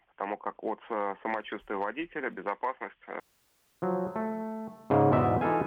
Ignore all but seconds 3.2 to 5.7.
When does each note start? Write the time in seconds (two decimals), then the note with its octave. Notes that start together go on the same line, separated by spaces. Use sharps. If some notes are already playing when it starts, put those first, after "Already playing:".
3.82 F3 F#3
4.16 A3
4.90 G#2 C#3 A#3
5.11 E2 G#2 B2 D#4 D5 E5
5.41 E3 D#4 F4 A4 F5 G#5